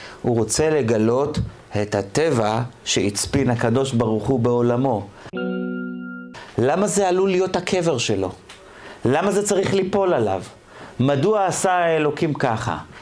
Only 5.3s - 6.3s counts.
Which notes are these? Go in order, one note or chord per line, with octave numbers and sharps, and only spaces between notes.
F#3 B3 F6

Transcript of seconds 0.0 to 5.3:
הוא רוצה לגלות את הטבע שהצפין הקדוש ברוך הוא בעולמו.